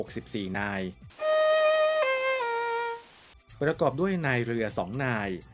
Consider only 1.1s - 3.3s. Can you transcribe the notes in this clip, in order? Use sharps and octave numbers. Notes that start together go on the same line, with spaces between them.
D#5
C5
A#4